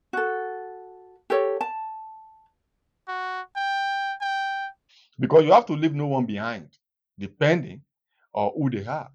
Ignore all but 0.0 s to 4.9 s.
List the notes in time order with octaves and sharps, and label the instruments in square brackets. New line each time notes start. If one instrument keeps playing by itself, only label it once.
[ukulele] F#4 A4
G4 A4 C#5
A5
[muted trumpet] F#4
G5
G5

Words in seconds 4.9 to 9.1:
Because you have to leave no one behind, depending on who they are.